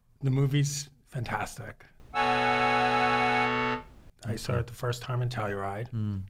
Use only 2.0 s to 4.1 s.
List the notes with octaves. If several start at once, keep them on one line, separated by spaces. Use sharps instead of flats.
B2 A4 C#5 F#5 G#5 E6